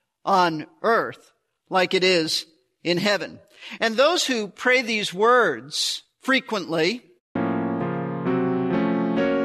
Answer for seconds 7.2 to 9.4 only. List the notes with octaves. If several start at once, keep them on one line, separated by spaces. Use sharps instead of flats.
A2 F3 A#3 C#4
C#3 F3 A#3 F4
C3 F#3 C4 F#4
F3 A3 C#4
A#3 C#4 F#4 A#4 C#5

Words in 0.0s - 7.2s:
on earth like it is in heaven. And those who pray these words frequently